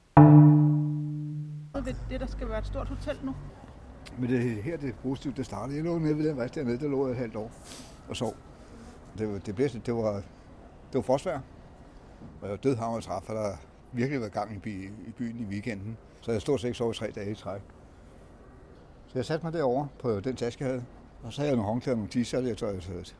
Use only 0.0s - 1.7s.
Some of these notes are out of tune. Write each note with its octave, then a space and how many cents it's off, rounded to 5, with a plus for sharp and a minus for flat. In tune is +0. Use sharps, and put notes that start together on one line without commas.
D3 +30